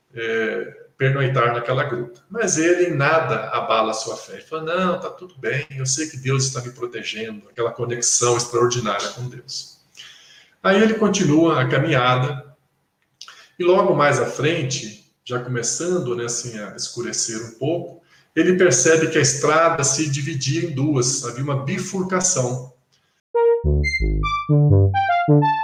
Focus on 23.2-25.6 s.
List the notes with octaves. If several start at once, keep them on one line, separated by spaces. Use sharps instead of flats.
A#4
D2
C7
G#1
D6
D3
G2
G5
F5
D3
A5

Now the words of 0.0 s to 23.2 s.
é, pernoitar naquela gruta. Mas ele em nada abala a sua fé. Ele fala: Não, está tudo bem, eu sei que Deus está me protegendo, aquela conexão extraordinária com Deus. Aí ele continua a caminhada, e logo mais à frente, já começando né, assim, a escurecer um pouco, ele percebe que a estrada se dividia em duas, havia uma bifurcação.